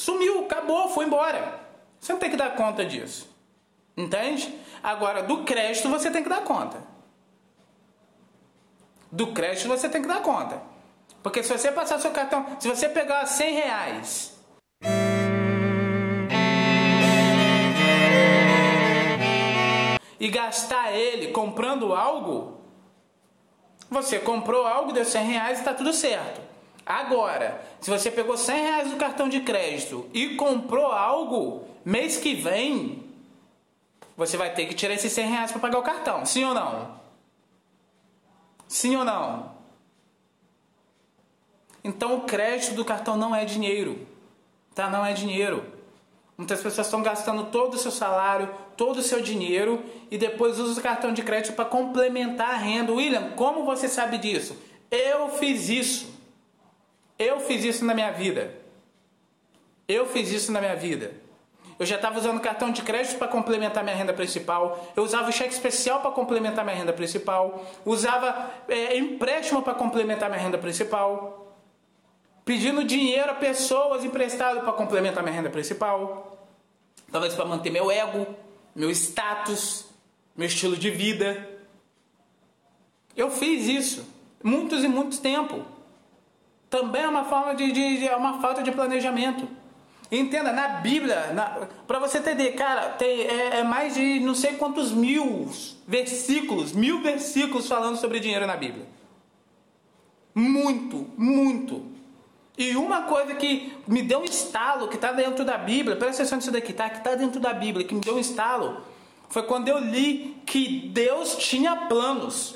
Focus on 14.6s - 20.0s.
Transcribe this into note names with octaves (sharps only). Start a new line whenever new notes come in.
A2 G3 E5
C3 F#3 A3
E5
D#5
D#3 F#3 A3 D#5
C5
B4
A4
B2 A3 G4
F#4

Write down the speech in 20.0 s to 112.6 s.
e gastar ele comprando algo, você comprou algo, deu 100 reais e está tudo certo. Agora, se você pegou 100 reais do cartão de crédito e comprou algo, mês que vem, você vai ter que tirar esses 100 reais para pagar o cartão. Sim ou não? Sim ou não? Então o crédito do cartão não é dinheiro tá? Não é dinheiro. Muitas pessoas estão gastando todo o seu salário, todo o seu dinheiro e depois usam o cartão de crédito para complementar a renda. William, como você sabe disso? Eu fiz isso. Eu fiz isso na minha vida. Eu fiz isso na minha vida. Eu já estava usando cartão de crédito para complementar minha renda principal. Eu usava o cheque especial para complementar minha renda principal. Usava é, empréstimo para complementar minha renda principal pedindo dinheiro a pessoas emprestado para complementar minha renda principal, talvez para manter meu ego, meu status, meu estilo de vida. Eu fiz isso muitos e muitos tempo. Também é uma forma de, de, de é uma falta de planejamento. Entenda, na Bíblia, para você entender, cara, tem é, é, mais de não sei quantos mil versículos, mil versículos falando sobre dinheiro na Bíblia. Muito, muito. E uma coisa que me deu um estalo, que está dentro da Bíblia, presta atenção nisso daqui, tá? Que está dentro da Bíblia, que me deu um estalo, foi quando eu li que Deus tinha planos.